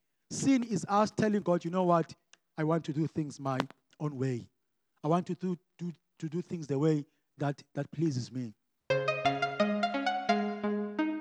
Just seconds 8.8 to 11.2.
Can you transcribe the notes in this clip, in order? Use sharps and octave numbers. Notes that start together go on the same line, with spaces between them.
C#3 C5
D#5
C#3 F5
F5
G#3 D#5
F5
C#4
F#5
G#3 F5
G#3
D#4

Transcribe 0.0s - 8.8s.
Sin is us telling God, you know what? I want to do things my own way. I want to do, do, to do things the way that, that pleases me.